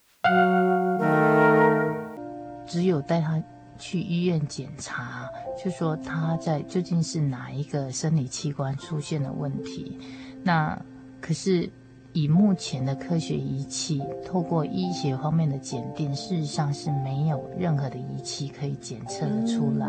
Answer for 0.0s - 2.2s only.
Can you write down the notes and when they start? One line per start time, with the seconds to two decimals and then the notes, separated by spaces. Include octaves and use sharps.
0.24 F#3 F5 F#5 F6
0.99 D#3 A3 A#4